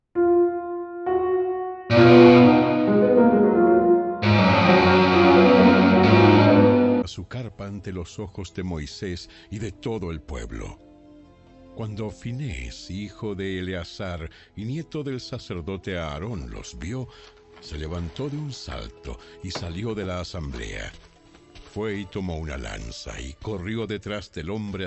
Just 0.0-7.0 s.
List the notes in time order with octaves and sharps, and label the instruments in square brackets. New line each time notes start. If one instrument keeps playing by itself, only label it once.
[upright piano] F4
F#4
[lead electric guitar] A#2
[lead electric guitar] B2 [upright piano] F4
[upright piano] F4
D#4
G#3
B3
A#3
G#3
F#3
F4
F4
[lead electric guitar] G#2
F#2
F2
[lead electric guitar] F#2 [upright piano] F#4
[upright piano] F4
B3
A#3
F#4
[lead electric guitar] G#2
[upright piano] F4
D#4
D4
B3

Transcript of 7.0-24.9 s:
a su carpa ante los ojos de Moisés y de todo el pueblo. Cuando Finés, hijo de Eleazar y nieto del sacerdote Aarón, los vio, se levantó de un salto y salió de la asamblea. Fue y tomó una lanza y corrió detrás del hombre